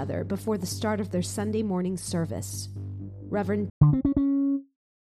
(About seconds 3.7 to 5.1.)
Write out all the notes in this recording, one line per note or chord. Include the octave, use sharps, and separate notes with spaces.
D3
C4
C#4
C#4